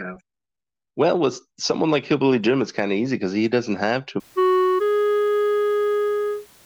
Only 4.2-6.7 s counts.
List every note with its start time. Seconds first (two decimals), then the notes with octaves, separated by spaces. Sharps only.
4.37 F#4
4.80 G#4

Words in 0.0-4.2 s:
have. Well, with someone like Hillbilly Jim, it's kind of easy because he doesn't have too